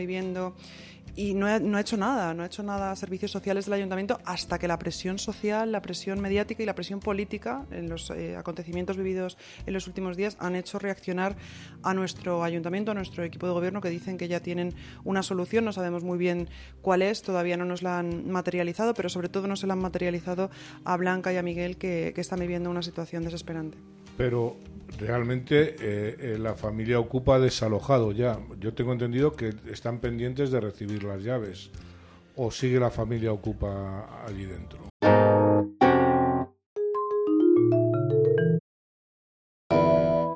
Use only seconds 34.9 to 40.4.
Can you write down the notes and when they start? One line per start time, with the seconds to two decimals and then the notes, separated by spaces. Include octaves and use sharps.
35.02 G#2 B2 A#3 D#4 A4
35.81 F2 C3 C#4 F#4 G5
36.76 G#4
36.95 C6
37.11 G#4
37.27 D#4
37.40 F4
37.56 A#2
37.72 E5
37.94 C#3
38.10 A4
38.25 A#4
38.38 E3
39.71 G1 E2 E4 B4 D5